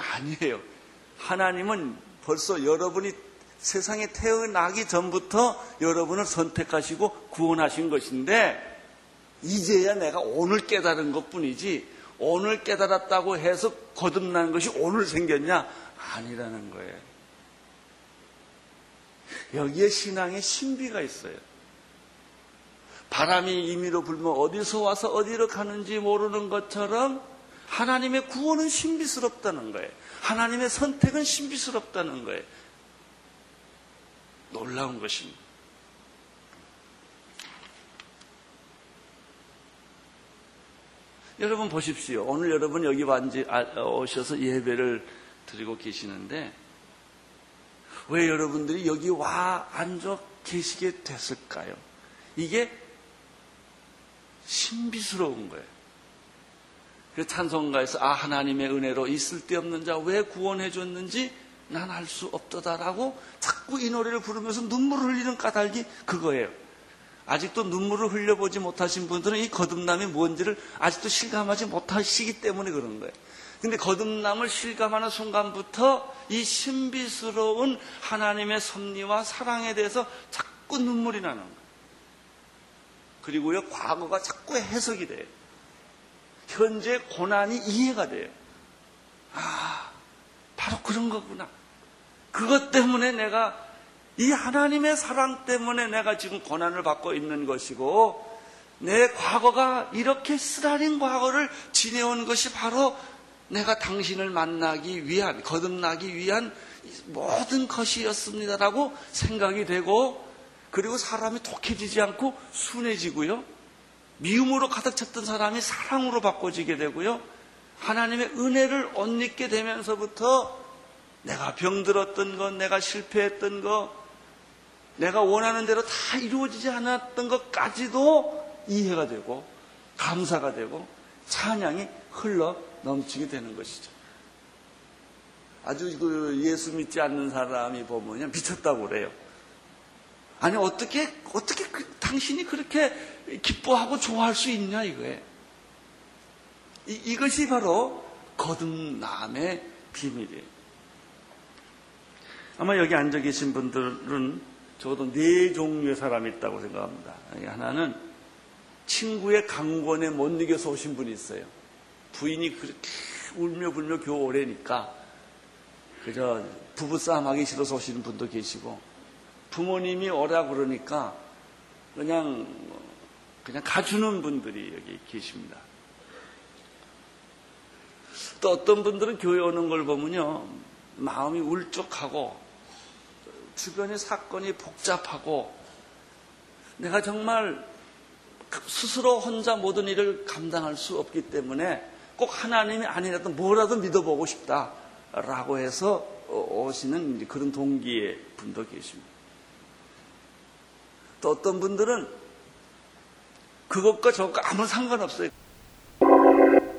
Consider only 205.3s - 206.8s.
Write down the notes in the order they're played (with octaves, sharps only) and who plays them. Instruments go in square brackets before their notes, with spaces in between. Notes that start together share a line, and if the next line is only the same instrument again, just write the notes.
[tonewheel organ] C#4 E4 F#4 G4 B4 C5